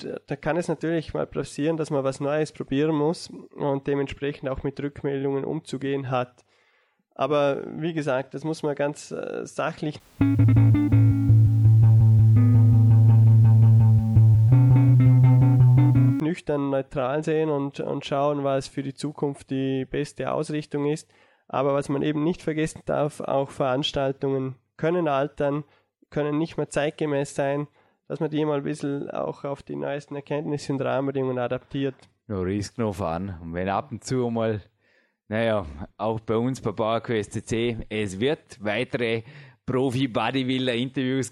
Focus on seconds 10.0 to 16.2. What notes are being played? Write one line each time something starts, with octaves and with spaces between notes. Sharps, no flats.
A2 C#4
A2 C#4
C4
A2 C#4
A2 D4
A2 C#4
A2
A2
A2
A2
A2
A2
A2
A2 B3
A2
A2
A2
A2
A2
A2
A2
A2
A2
A2
A2
B2 C#4
B2
C#4
B2
C4
B2
B2 C4
B2 C#4
B2
B2 D4
B2 C#4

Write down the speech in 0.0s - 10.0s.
äh, da kann es natürlich mal passieren, dass man was Neues probieren muss und dementsprechend auch mit Rückmeldungen umzugehen hat. Aber wie gesagt, das muss man ganz äh, sachlich,